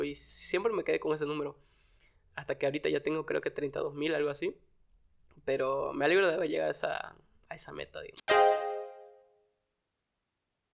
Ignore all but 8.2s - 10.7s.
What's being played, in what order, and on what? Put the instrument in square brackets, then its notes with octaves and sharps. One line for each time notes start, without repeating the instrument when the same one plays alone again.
[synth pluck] G#4 C5 D#5 F5 G5